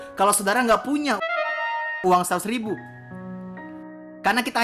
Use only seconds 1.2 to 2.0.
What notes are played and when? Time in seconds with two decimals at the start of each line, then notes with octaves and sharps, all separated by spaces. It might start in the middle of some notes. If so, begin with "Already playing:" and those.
1.21 E5
1.29 F5
1.37 D#5
1.44 A#5